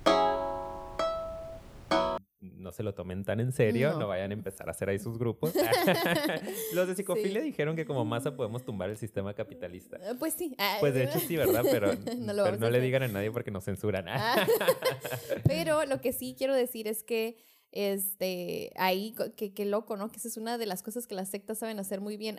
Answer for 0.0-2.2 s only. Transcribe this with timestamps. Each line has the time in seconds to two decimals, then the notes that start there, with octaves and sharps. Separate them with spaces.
0.06 F#3 C#4 E4 G#4
0.99 E5
1.91 F#3 B3 E4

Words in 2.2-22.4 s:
no se lo tomen tan en serio, no, No. vayan a empezar a hacer ahí sus grupos. Los de psicofilia Sí. dijeron que como masa podemos tumbar el sistema capitalista. Ah, Pues sí. Ah, Pues de hecho sí, ¿verdad? Pero No le digan a nadie porque nos censuran. Ah. Pero lo que sí quiero decir es que este ahí que, que loco, ¿no? Que esa es una de las cosas que las sectas saben hacer muy bien.